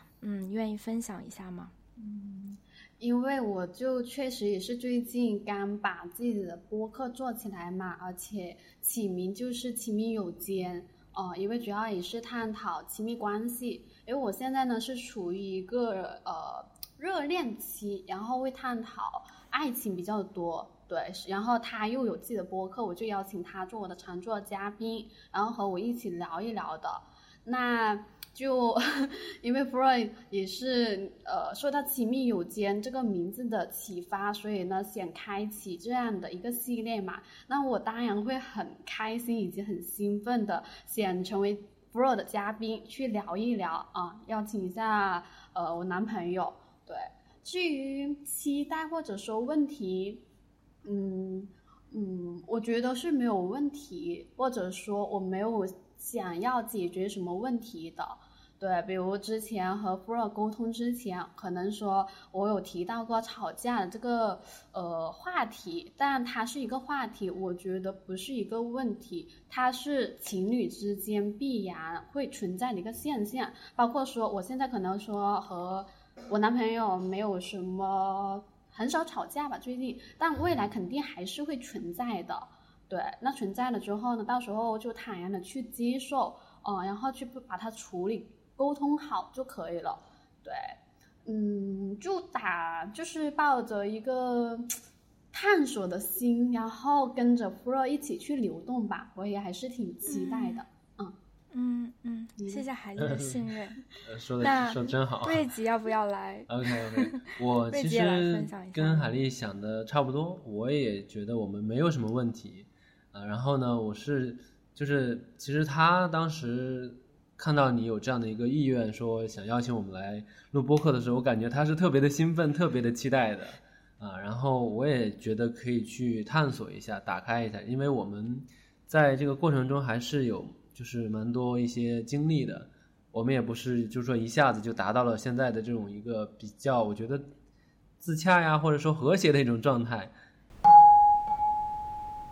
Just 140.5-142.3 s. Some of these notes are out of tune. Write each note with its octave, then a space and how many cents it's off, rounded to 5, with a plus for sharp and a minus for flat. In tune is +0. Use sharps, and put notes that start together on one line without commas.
G#5 -5
G#5 +20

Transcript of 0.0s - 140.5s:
嗯，愿意分享一下吗？嗯，因为我就确实也是最近刚把自己的播客做起来嘛，而且起名就是亲密有间。哦，因为主要也是探讨亲密关系，因为我现在呢是处于一个呃热恋期，然后会探讨爱情比较多，对，然后他又有自己的播客，我就邀请他做我的常驻嘉宾，然后和我一起聊一聊的，那。就 因为 Freud 也是呃受到“亲密有间”这个名字的启发，所以呢想开启这样的一个系列嘛。那我当然会很开心以及很兴奋的想成为 Freud 的嘉宾去聊一聊啊，邀请一下呃我男朋友。对，至于期待或者说问题，嗯嗯，我觉得是没有问题，或者说我没有想要解决什么问题的。对，比如之前和 f 尔沟通之前，可能说我有提到过吵架的这个 呃话题，但它是一个话题，我觉得不是一个问题，它是情侣之间必然会存在的一个现象。包括说我现在可能说和我男朋友没有什么很少吵架吧，最近，但未来肯定还是会存在的。对，那存在了之后呢，到时候就坦然的去接受，嗯，然后去把它处理。沟通好就可以了，对，嗯，就打就是抱着一个 探索的心，然后跟着 Pro 一起去流动吧，我也还是挺期待的，嗯 嗯嗯，谢谢海丽的信任，说的说真好，瑞吉要不要来？OK OK，我 其实跟海丽想的差不多，我也觉得我们没有什么问题，啊，然后呢，我是就是其实他当时。看到你有这样的一个意愿，说想邀请我们来录播客的时候，我感觉他是特别的兴奋，特别的期待的啊。然后我也觉得可以去探索一下，打开一下，因为我们在这个过程中还是有就是蛮多一些经历的。我们也不是就是说一下子就达到了现在的这种一个比较，我觉得自洽呀，或者说和谐的一种状态。